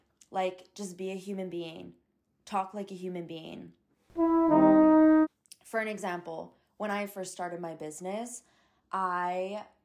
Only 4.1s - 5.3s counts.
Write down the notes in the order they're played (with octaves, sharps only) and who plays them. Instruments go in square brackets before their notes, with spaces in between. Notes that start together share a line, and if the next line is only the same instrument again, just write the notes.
[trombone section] E4
D#3 G3 C4 D#4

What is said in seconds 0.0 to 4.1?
Like just be a human being. Talk like a human being.